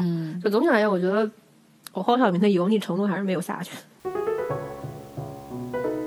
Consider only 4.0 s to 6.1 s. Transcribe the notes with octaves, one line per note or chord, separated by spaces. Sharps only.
F#4
G#4
A4
B4
C#2 C#5
C#2
C#2
B2
B4
D#4 A4